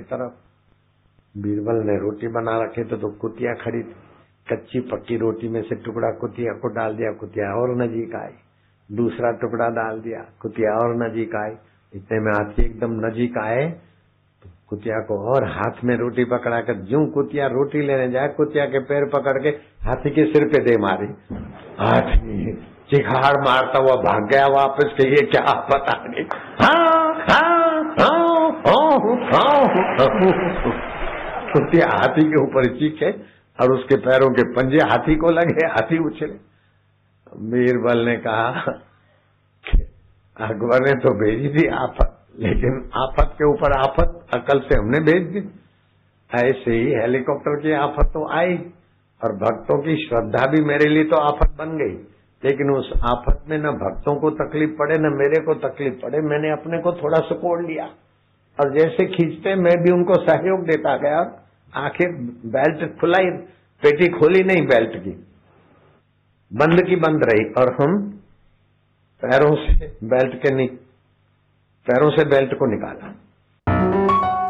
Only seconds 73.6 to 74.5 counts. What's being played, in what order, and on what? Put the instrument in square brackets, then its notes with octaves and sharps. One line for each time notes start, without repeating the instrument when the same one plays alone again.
[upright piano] B1
F#3
G3
C#6
F#5